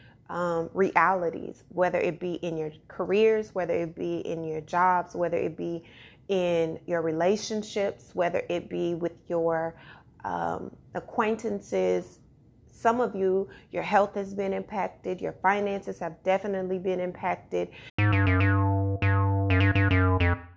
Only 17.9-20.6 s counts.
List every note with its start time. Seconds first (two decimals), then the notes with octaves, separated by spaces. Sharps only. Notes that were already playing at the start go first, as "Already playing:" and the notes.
17.98 G#2
18.12 G2
18.27 F#2
18.40 G2
19.02 G2
19.50 F#2
19.60 G2
19.75 G2
19.91 F#2
20.20 F2